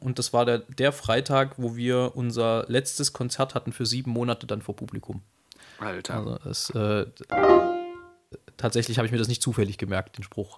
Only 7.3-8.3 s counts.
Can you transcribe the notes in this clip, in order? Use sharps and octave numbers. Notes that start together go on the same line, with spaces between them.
F5
G4
D#5
F4